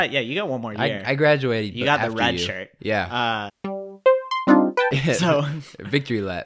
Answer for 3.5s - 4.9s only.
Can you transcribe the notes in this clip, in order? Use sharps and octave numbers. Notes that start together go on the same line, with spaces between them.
G3
C5
C6
G3 C4 D4 D#4 F4
B4 G5 A5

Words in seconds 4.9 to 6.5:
Uh, so victory lap.